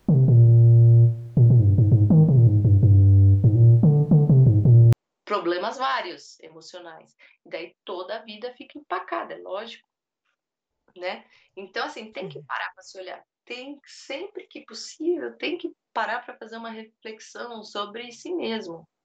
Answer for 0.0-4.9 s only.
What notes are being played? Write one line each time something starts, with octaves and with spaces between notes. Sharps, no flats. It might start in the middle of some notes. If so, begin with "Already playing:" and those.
D3
C3
A#2
A#2
A#2
G#2
G2
G#2
G#2
D#3
C3
A#2
G#2
G2
G2
G#2
A#2
D3
D3
C3
G#2
A#2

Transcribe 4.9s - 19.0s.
problemas vários emocionais. E daí toda a vida fica empacada, é lógico, né? Então assim, tem que parar para se olhar tem sempre que possível, tem que parar para fazer uma reflexão sobre si mesmo,